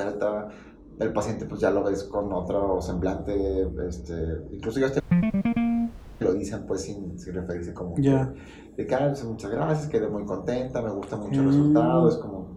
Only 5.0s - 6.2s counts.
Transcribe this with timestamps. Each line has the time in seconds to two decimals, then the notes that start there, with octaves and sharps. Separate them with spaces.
5.11 F3
5.23 A3
5.34 G3
5.45 A#3
5.56 A#3